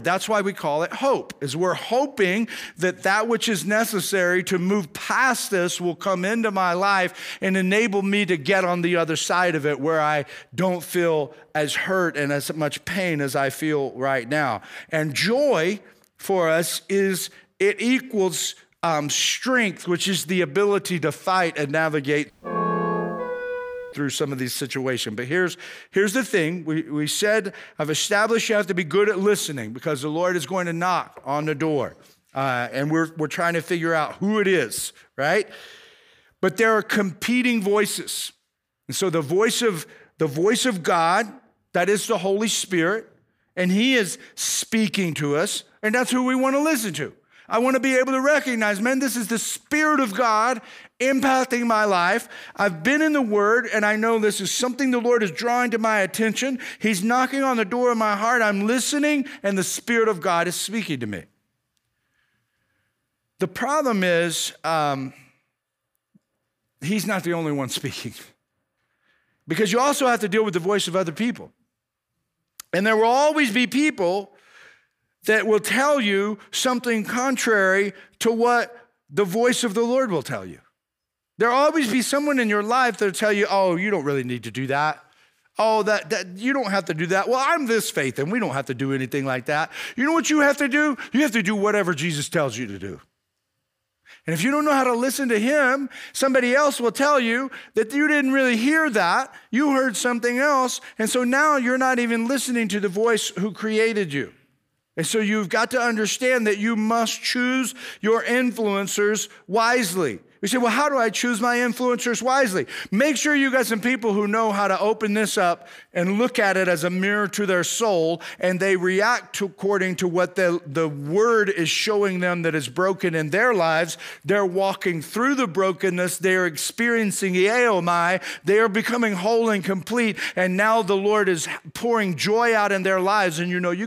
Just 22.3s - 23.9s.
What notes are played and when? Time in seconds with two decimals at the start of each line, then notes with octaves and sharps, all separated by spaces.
22.45 F3 G#3 A3 B3 C5 C#5
23.18 B4